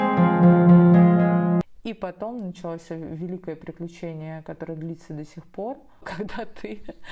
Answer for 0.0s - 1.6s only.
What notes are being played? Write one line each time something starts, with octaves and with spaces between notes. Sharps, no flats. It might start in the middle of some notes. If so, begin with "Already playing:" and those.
Already playing: G#3 C4
F3
F3
F3
G#3
G#3